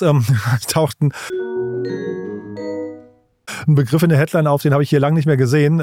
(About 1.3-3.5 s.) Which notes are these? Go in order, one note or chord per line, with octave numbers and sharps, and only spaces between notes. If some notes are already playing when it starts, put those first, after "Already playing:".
Already playing: F#4
A#3
B2
C#4
A#4
F#3 G#4
F#3
G#2
G#2
D#4 B4
B3